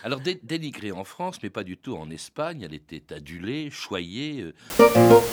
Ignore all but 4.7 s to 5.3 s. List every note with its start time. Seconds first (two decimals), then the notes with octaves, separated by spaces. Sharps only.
4.79 A#4 D5
4.95 A#2 F3
5.10 F4 A#4